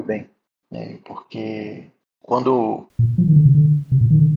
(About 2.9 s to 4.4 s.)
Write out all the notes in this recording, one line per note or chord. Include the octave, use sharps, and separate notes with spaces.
A#2
F3
D#3
D3
C3
D3
C3
A#2
D#3
D3